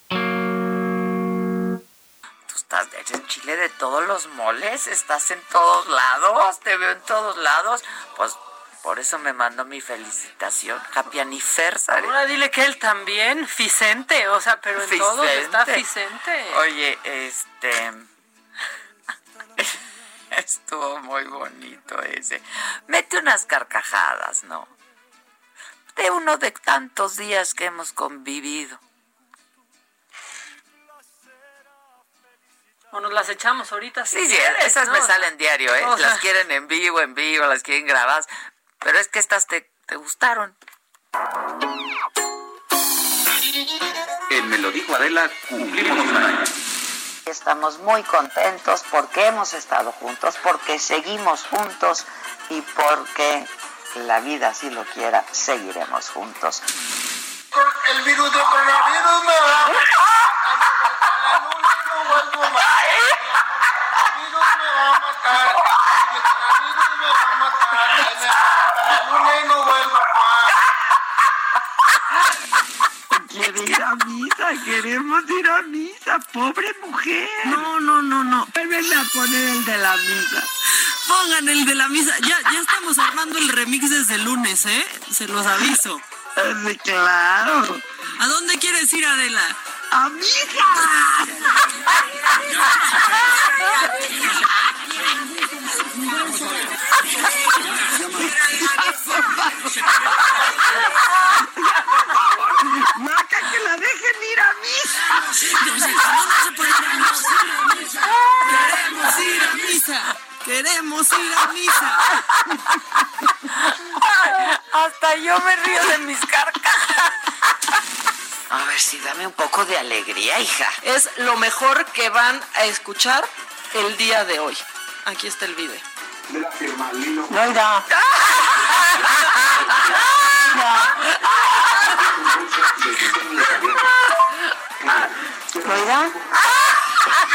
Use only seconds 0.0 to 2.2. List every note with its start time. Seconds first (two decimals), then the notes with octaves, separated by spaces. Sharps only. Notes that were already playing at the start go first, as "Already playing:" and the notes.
0.11 F#3 A#3